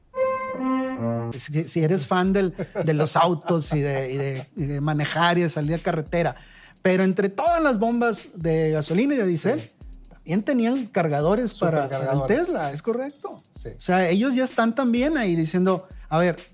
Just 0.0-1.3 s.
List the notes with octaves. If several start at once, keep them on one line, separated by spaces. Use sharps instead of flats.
C5
C4
A#2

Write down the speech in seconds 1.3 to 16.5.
si eres fan del, de los autos y de, de, manejar y de salir a carretera. Pero entre todas las bombas de gasolina y de diésel, también tenían cargadores para, el Tesla, es correcto. O sea, ellos ya están también ahí diciendo, a ver,